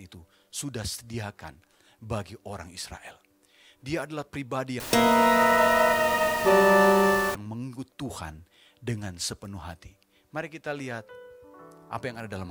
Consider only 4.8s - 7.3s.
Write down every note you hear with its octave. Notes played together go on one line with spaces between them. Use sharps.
A#3 B4 D#5 E5 A#5
F#3 G3 D5 A5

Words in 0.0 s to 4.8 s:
itu sudah sediakan bagi orang Israel. Dia adalah pribadi